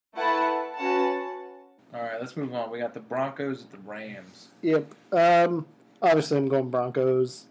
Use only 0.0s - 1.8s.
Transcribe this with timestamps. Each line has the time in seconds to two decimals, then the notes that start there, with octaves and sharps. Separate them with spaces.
0.16 A3 E4 B4 F#5 A5
0.77 C#4 F#4 B4 F#5 A5